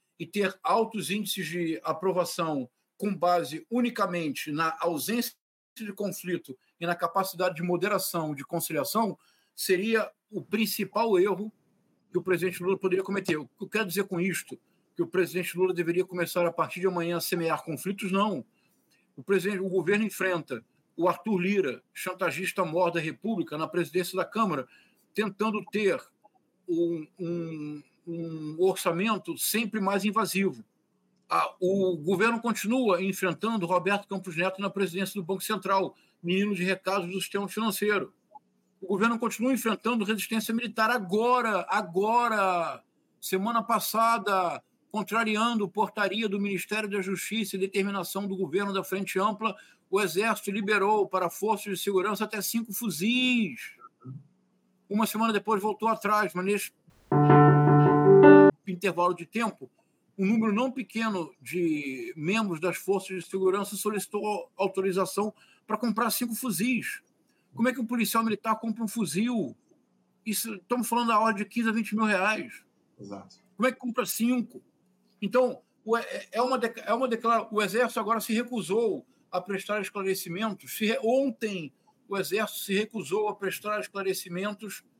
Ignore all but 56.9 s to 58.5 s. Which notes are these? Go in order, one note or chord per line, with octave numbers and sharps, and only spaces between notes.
D3
D3
D3
D3
D3
G3
G3 D4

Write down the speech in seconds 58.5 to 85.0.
intervalo de tempo, um número não pequeno de membros das forças de segurança solicitou autorização para comprar cinco fuzis. Como é que um policial militar compra um fuzil? Isso, estamos falando da ordem de 15 a 20 mil reais. Exato. Como é que compra cinco? Então, é, é uma, é uma declaração. O Exército agora se recusou a prestar esclarecimentos. Se, ontem, o Exército se recusou a prestar esclarecimentos